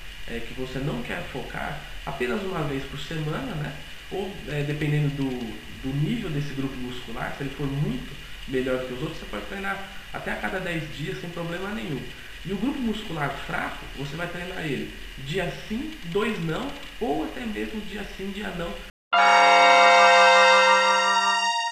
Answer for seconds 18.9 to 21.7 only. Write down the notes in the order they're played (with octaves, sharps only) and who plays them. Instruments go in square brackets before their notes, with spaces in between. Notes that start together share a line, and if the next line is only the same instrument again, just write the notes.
[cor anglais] G3 [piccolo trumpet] C5 [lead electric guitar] F5 G#5 [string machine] A#5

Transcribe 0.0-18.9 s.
é, que você não quer focar apenas uma vez por semana, né? Ou é, dependendo do, do nível desse grupo muscular, se ele for muito melhor que os outros, você pode treinar até a cada 10 dias sem problema nenhum. E o grupo muscular fraco, você vai treinar ele dia sim, dois não, ou até mesmo dia sim, dia não,